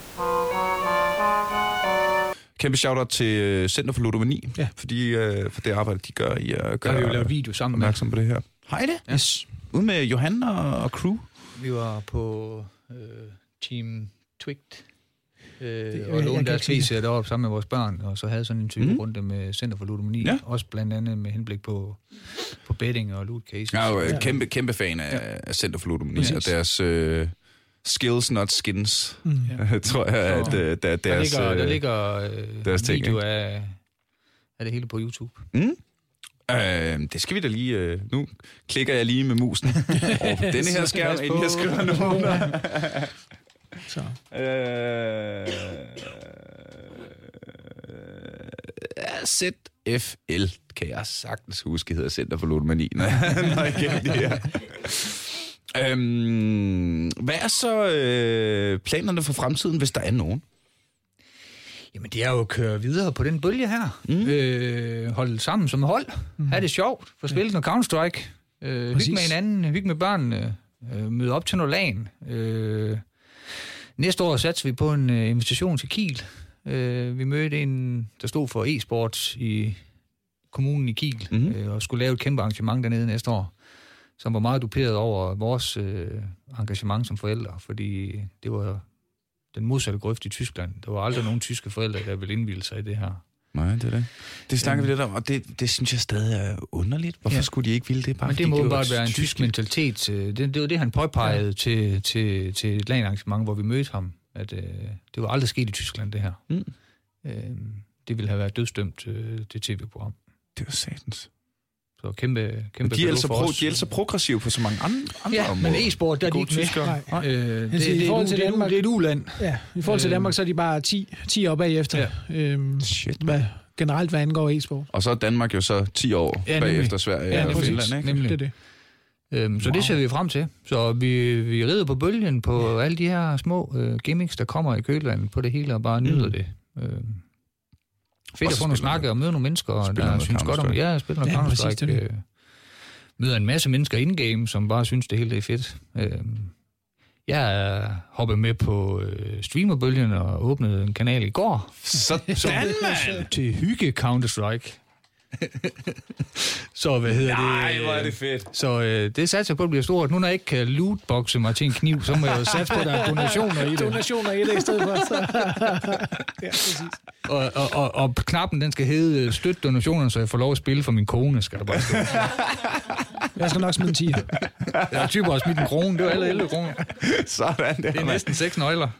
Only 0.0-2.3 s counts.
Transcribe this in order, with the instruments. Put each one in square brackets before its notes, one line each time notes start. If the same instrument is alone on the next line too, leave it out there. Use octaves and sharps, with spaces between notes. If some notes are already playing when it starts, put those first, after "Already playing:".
[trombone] F3 [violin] B4
[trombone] F#3 [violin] C#5
[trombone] F3 [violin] D5
[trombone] G#3
[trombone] G#3 [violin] F#5
[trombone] F#3 [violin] D5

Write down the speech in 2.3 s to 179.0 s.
Kæmpe shout-out til øh, Center for Ludomani, ja. fordi, uh, for det arbejde, de gør i at gøre vi jo lavet video sammen opmærksom med. på det her. Hej det? Ja. Yes. Ude med Johan og, og crew. Vi var på øh, Team Twigt. Øh, og lånte deres PC deroppe sammen med vores børn, og så havde sådan en type mm. runde med Center for Ludomani, ja. også blandt andet med henblik på, på betting og loot cases. Jeg er jo ja. kæmpe, kæmpe fan af, ja. af Center for Ludomani, Præcis. og deres... Øh, skills, not skins, mm. ja. tror jeg, at uh, der, deres, der ligger, der ligger uh, deres ting, video af, af det hele på YouTube. Mm. Uh, det skal vi da lige... Uh, nu klikker jeg lige med musen over på denne her skærm, inden jeg skriver noget. Så. Uh, ZFL kan jeg sagtens huske, hedder Center for Ludomani, når jeg kender det her. Øhm, hvad er så øh, planerne for fremtiden, hvis der er nogen? Jamen, det er jo at køre videre på den bølge her. Mm. Øh, holde sammen som hold. Mm. Ha' det sjovt. Få spillet ja. noget Counter-Strike. Øh, hygge med hinanden. Hygge med børnene. Øh, møde op til noget lagen. Øh, næste år satser vi på en øh, invitation til Kiel. Øh, vi mødte en, der stod for e-sport i kommunen i Kiel, mm. øh, og skulle lave et kæmpe arrangement dernede næste år som var meget duperet over vores øh, engagement som forældre, fordi det var den modsatte grøft i Tyskland. Der var aldrig nogen tyske forældre, der ville indvilde sig i det her. Nej, det er det. Det snakker vi lidt om, og det, det synes jeg stadig er underligt. Hvorfor ja. skulle de ikke ville det? Bare Men det må bare være en tysk mentalitet. Det, det var det, han påpegede ja. til, til, til et arrangement, hvor vi mødte ham. At øh, det var aldrig sket i Tyskland, det her. Mm. Øh, det ville have været dødsdømt, øh, det tv-program. Det var satans. Så kæmpe, kæmpe de er, altså for pro, os. de er altså progressive på så mange andre, andre Ja, områder. men e-sport, der er de Gode ikke med. Nej. Øh, det, det, i det, forhold det, til det, er et u- Danmark- det er et uland. Ja, i forhold til Øh. Danmark, så er de bare 10, 10 op bagefter. Ja. Øhm, Shit. hvad, generelt, hvad angår e-sport. Og så er Danmark jo så 10 år Ja, nemlig. bagefter Sverige Ja, og. Finland, ikke? Nemlig. Det er det. Øhm, så Wow. det ser vi frem til. Så vi, vi rider på bølgen på alle de her små øh, gimmicks, der kommer i kølvandet på det hele, og bare nyder Mm. det. Øhm, fedt Og at få nogle snakke og møde nogle mennesker, spiller der synes godt om. Ja, spiller noget Ja, Counter-Strike. det er Øh, møder en masse mennesker in-game, som bare synes, det hele er fedt. Øhm, jeg hoppet med på øh, streamerbølgen og åbnede en kanal i går. Sådan, mand! Til hygge Counter-Strike. så hvad hedder Nej, det? hvor er det fedt. Så øh, det satser på at blive stort. Nu når jeg ikke kan lootboxe mig til en kniv, så må jeg jo satse på, at der er donationer i det. Donationer i det i stedet for. Så. ja, præcis. Og, og, og, og knappen, den skal hedde øh, støt donationer, så jeg får lov at spille for min kone, skal der bare stå. Jeg skal nok smide en 10. Jeg har typer også smidt en krone, det var alle 11 kroner. Sådan, det, Det er næsten seks nøgler.